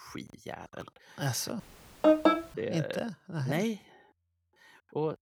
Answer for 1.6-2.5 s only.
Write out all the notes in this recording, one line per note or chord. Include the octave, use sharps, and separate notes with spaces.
D#4
E4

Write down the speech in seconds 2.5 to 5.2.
Det- inte? Nähä. Nej. Och,